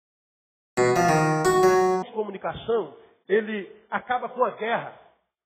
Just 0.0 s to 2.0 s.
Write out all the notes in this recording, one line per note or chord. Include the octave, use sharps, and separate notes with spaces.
B2
F3
D#3
F#4
F#3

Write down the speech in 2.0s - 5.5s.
de comunicação, ele acaba com a guerra.